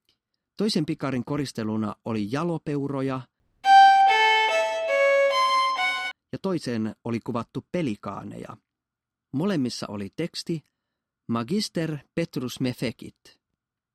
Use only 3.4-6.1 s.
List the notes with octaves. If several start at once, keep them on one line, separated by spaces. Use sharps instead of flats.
G5
A4
E5
C#5
C6
F#5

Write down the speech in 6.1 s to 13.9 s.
ja toiseen oli kuvattu pelikaaneja. Molemmissa oli teksti Magister Petrus Mefekit.